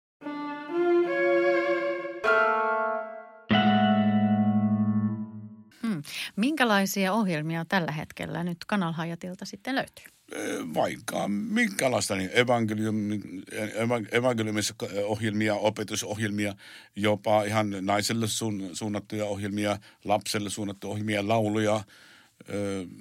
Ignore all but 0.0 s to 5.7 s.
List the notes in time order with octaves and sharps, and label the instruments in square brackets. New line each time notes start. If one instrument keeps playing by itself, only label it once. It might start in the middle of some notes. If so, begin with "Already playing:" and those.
[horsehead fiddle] D4
F4
F4 C#5
[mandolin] A3 A#3 F6
[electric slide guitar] A2 G#3 E5 F#5